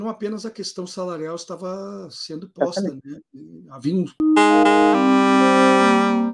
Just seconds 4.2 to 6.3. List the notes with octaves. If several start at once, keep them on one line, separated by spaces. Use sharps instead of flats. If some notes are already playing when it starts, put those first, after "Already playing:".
Already playing: D#4
G#3
A#4 F5
G#3
G3 C4
G4 C5
A#3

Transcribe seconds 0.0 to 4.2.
não apenas a questão salarial estava sendo posta, né? Havia